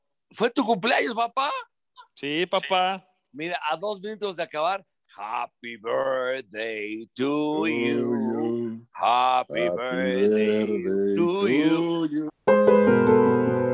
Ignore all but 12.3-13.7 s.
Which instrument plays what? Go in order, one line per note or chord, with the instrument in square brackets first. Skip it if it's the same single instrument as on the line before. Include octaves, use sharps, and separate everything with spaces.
[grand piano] G#3 C5
G#3 B4
B2 A#4
B2 A4
B2
B2